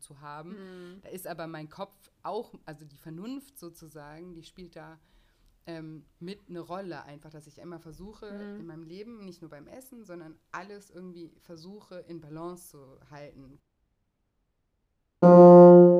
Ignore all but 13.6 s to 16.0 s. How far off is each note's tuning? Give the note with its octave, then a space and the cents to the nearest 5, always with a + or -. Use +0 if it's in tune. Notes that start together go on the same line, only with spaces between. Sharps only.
F3 +15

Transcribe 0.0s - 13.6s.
zu haben. Mhm. Da ist aber mein Kopf auch, also die Vernunft sozusagen, die spielt da ähm, mit eine Rolle einfach, dass ich immer versuche mhm. in meinem Leben, nicht nur beim Essen, sondern alles irgendwie versuche in Balance zu halten.